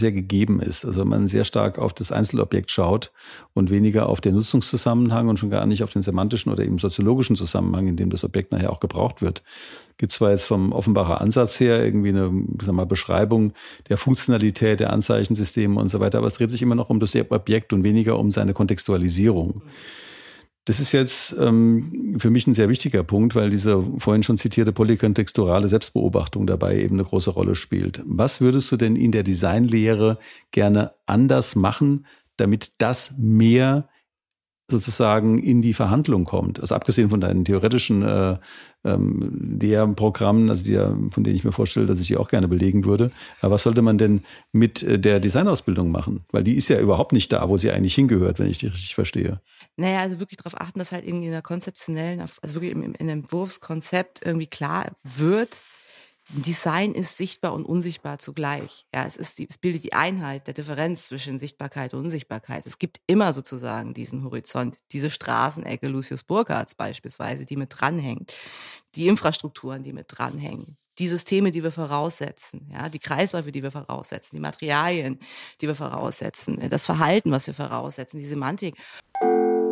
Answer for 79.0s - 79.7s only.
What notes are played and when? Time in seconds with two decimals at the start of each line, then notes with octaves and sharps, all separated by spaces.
79.15 G5
79.21 A3 C4 F4 A4 F#5